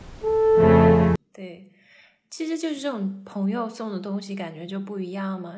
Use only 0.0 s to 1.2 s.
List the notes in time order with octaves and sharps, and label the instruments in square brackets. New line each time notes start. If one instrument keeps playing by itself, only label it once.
[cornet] A4
[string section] F2 C#3 A3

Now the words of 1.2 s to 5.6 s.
对，其实就是这种朋友送的东西，感觉就不一样嘛。